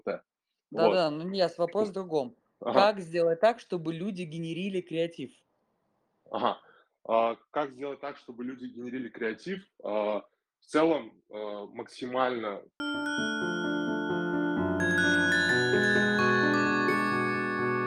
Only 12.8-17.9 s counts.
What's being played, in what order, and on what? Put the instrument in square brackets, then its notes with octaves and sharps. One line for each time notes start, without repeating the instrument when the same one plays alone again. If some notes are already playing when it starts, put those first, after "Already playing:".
Already playing: [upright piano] D4 [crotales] F6
[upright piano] D4
[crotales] F#6
[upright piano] A3
F3
D4
A3
F3
D4
F#2
[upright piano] F3 [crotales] G#6
[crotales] G#6
F#6
[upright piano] D4
[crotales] F#6
[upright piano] D4
[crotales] A6
[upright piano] B2 [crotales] A6
[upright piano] G#3
[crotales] G#6
[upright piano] G#3
[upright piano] B2 [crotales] C#6
[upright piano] D4
[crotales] D6
[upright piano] B2
[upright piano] G#3 [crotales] C#7
[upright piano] B2
B2
B2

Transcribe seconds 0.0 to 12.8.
Вот. Да-да, ну не яс, вопрос в другом. Ага. Как сделать так, чтобы люди генерили креатив? Ага. А, как сделать так, чтобы люди генерили креатив? А, в целом а, максимально